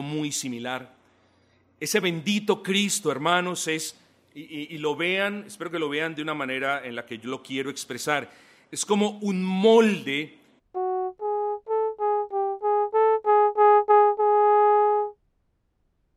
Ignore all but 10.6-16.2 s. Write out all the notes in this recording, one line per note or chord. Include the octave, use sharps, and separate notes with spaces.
F#4
G#4
A4
G#4
G4
G#4
A4
G#4
G#4
G#4
G#4